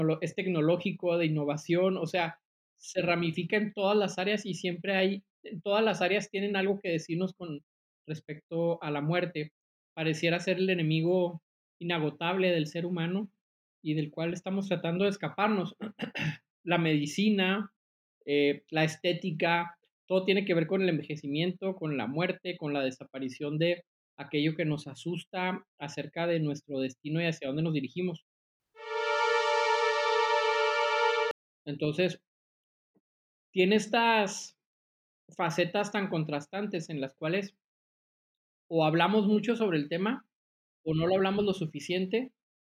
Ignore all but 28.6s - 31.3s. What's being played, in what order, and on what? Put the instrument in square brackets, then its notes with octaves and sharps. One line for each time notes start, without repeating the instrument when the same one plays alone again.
[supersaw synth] A4 A#4 D5